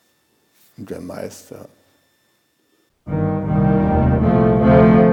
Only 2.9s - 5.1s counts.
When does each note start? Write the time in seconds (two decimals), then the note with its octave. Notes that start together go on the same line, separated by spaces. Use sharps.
3.08 G1 G2 D#3
3.45 C2 A#2 D#3 G3
3.84 F1 D#2
4.21 C2 A#2 F3 A3
4.60 D2 C3 F3 A3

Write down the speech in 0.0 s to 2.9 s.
Und der Meister,